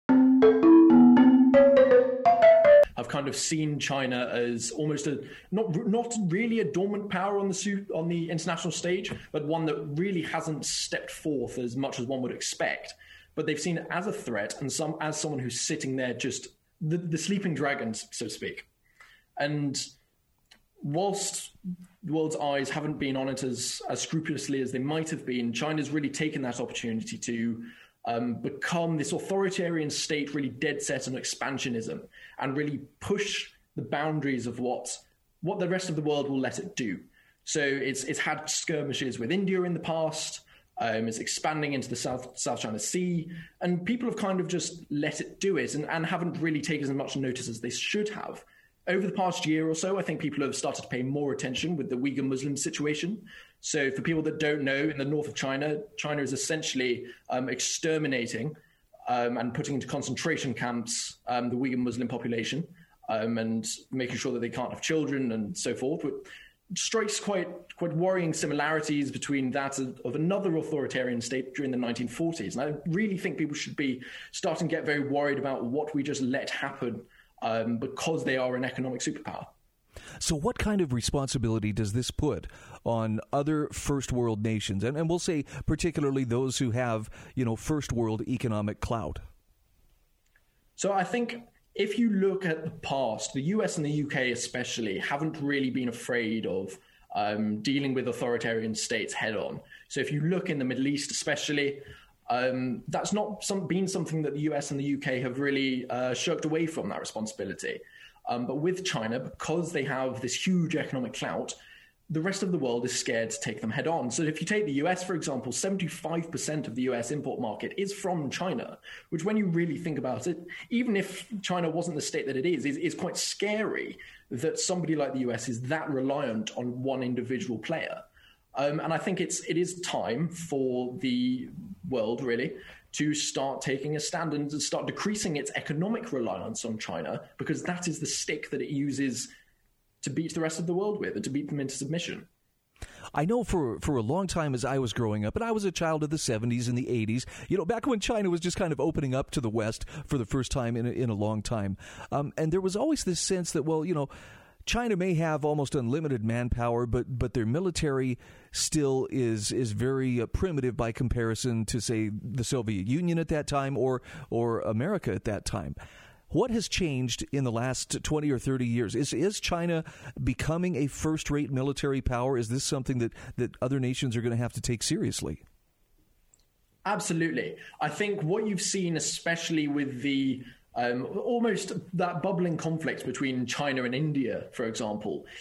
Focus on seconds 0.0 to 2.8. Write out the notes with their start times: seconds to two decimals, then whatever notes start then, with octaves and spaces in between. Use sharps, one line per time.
0.09 C4
0.42 A4
0.63 E4
0.90 B3
1.17 C4
1.54 C#5
1.77 C5
1.91 B4
2.25 F5
2.42 E5
2.65 D5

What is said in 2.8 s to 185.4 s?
have kind of seen China as almost a not not really a dormant power on the on the international stage, but one that really hasn't stepped forth as much as one would expect. But they've seen it as a threat and some as someone who's sitting there just the, the sleeping dragons, so to speak. And whilst the world's eyes haven't been on it as, as scrupulously as they might have been, China's really taken that opportunity to um, become this authoritarian state really dead set on expansionism and really push the boundaries of what what the rest of the world will let it do. So it's it's had skirmishes with India in the past. Um, it's expanding into the South South China Sea, and people have kind of just let it do it and, and haven't really taken as much notice as they should have over the past year or so, I think people have started to pay more attention with the Uyghur Muslim situation. So, for people that don't know, in the north of China, China is essentially um, exterminating um, and putting into concentration camps um, the Uyghur Muslim population um, and making sure that they can't have children and so forth. It strikes quite quite worrying similarities between that of, of another authoritarian state during the 1940s. And I really think people should be starting to get very worried about what we just let happen um, because they are an economic superpower. So, what kind of responsibility does this put on other first world nations, and, and we'll say particularly those who have, you know, first world economic clout? So, I think if you look at the past, the US and the UK especially haven't really been afraid of um, dealing with authoritarian states head on. So, if you look in the Middle East, especially, um, that's not some, been something that the US and the UK have really uh, shirked away from that responsibility. Um, but with China, because they have this huge economic clout, the rest of the world is scared to take them head on. So if you take the US, for example, 75% of the US import market is from China, which when you really think about it, even if China wasn't the state that it is, is, is quite scary that somebody like the US is that reliant on one individual player. Um, and I think it's it is time for the world really to start taking a stand and to start decreasing its economic reliance on China because that is the stick that it uses to beat the rest of the world with and to beat them into submission. I know for, for a long time as I was growing up, and I was a child of the 70s and the 80s, you know, back when China was just kind of opening up to the West for the first time in a, in a long time. Um, and there was always this sense that, well, you know, China may have almost unlimited manpower, but but their military still is is very uh, primitive by comparison to say the Soviet Union at that time or or America at that time. What has changed in the last 20 or 30 years? Is is China becoming a first-rate military power? Is this something that that other nations are going to have to take seriously? Absolutely. I think what you've seen especially with the um, almost that bubbling conflict between China and India, for example,